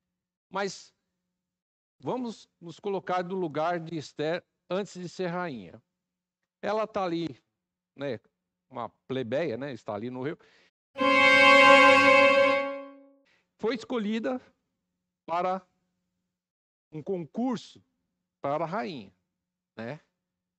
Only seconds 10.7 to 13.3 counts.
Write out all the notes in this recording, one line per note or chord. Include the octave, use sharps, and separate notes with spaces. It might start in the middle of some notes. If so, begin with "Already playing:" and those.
C#4 C5 C#5